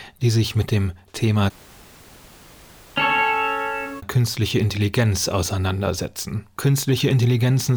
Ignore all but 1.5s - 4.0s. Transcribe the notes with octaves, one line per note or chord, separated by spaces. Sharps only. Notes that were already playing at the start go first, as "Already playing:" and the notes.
C#4 A4 C#5